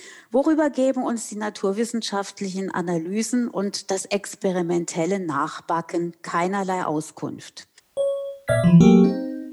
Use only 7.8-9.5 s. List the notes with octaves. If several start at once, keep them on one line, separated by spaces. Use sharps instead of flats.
C#5
A#2 D5 E5 F6 G#6 B6
E3 F3
F#3 A3 A#3 G4 G#4
C4 D#4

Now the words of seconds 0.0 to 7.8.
Worüber geben uns die naturwissenschaftlichen Analysen und das experimentelle Nachbacken keinerlei Auskunft?